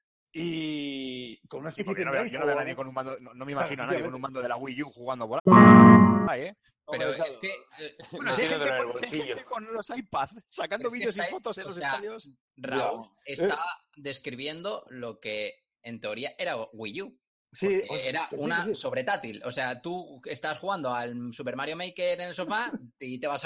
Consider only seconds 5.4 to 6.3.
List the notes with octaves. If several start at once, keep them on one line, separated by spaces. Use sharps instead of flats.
G2 A#2 F#3 G#3